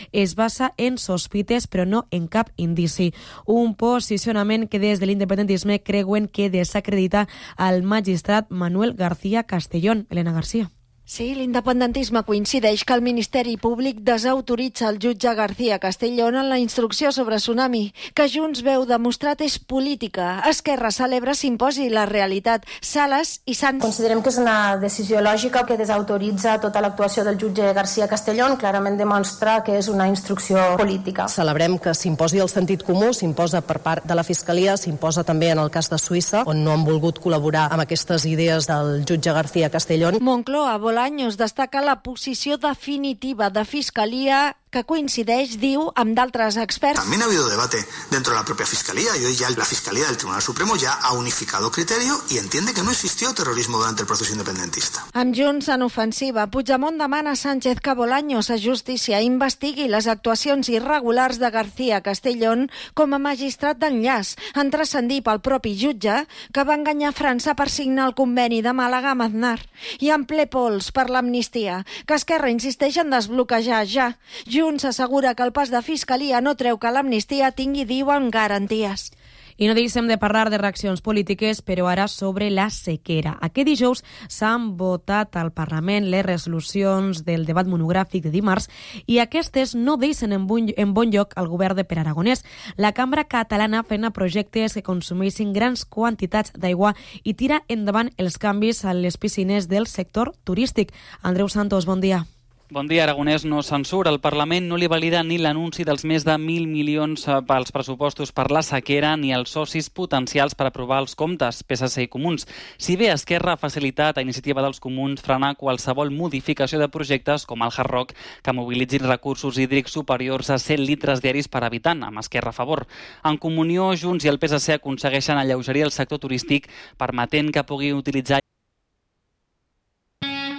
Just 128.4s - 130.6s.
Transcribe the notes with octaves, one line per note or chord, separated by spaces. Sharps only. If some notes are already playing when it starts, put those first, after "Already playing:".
C#4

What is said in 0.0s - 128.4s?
es basa en sospites però no en cap indici. Un posicionament que des de l'independentisme creuen que desacredita al magistrat Manuel García Castellón. Elena García. Sí, l'independentisme coincideix que el Ministeri Públic desautoritza el jutge García Castellón en la instrucció sobre tsunami, que Junts veu demostrat és política. Esquerra celebra s'imposi la realitat. Sales i Sant... Considerem que és una decisió lògica que desautoritza tota l'actuació del jutge García Castellón, clarament demostra que és una instrucció política. Celebrem que s'imposi el sentit comú, s'imposa per part de la Fiscalia, s'imposa també en el cas de Suïssa, on no han volgut col·laborar amb aquestes idees del jutge García Castellón. Moncloa vol Bolaños destaca la posició definitiva de Fiscalia que coincideix, diu, amb d'altres experts. También ha habido debate dentro de la propia Fiscalía y hoy ya la Fiscalía del Tribunal Supremo ya ha unificado criterio y entiende que no existió terrorismo durante el proceso independentista. Amb Junts en ofensiva, Puigdemont demana a Sánchez que Bolaños a justícia investigui les actuacions irregulars de García Castellón com a magistrat d'enllaç, en transcendir pel propi jutge que va enganyar França per signar el conveni de Màlaga amb Aznar i en ple pols per l'amnistia, que Esquerra insisteix en desbloquejar ja. Junts assegura que el pas de Fiscalia no treu que l'amnistia tingui, diuen, garanties. I no deixem de parlar de reaccions polítiques, però ara sobre la sequera. Aquest dijous s'han votat al Parlament les resolucions del debat monogràfic de dimarts i aquestes no deixen en bon, en bon lloc el govern de Per Aragonès. La cambra catalana fent projectes que consumeixin grans quantitats d'aigua i tira endavant els canvis a les piscines del sector turístic. Andreu Santos, bon dia. Bon dia, Aragonès no censura. El Parlament no li valida ni l'anunci dels més de 1.000 milions eh, pels pressupostos per la sequera ni els socis potencials per aprovar els comptes, PSC i Comuns. Si bé Esquerra ha facilitat a iniciativa dels Comuns frenar qualsevol modificació de projectes com el Hard que mobilitzin recursos hídrics superiors a 100 litres diaris per habitant, amb Esquerra a favor. En comunió, Junts i el PSC aconsegueixen alleugerir el sector turístic permetent que pugui utilitzar